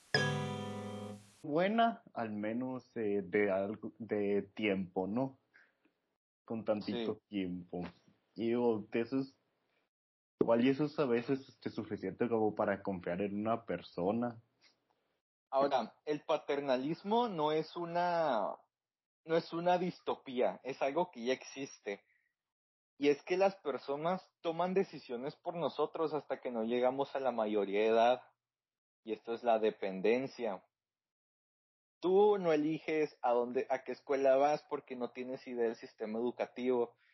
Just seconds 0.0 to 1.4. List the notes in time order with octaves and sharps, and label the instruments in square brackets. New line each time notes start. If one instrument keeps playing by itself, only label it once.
[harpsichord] G#2 G3 B3 [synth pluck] D3 G#6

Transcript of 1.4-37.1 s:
buena, al menos eh, de algo, de tiempo, ¿no? Con tantito Sí. tiempo. Y digo, eso es, igual y eso es a veces este, suficiente como para confiar en una persona. Ahora, el paternalismo no es una no es una distopía, es algo que ya existe. Y es que las personas toman decisiones por nosotros hasta que no llegamos a la mayoría de edad. Y esto es la dependencia. Tú no eliges a dónde, a qué escuela vas porque no tienes idea del sistema educativo.